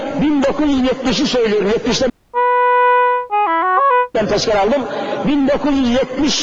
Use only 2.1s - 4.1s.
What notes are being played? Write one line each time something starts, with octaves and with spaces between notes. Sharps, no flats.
B4
G#4
E4
F#4
C#5
B4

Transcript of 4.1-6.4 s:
ben tezkere aldım. 1970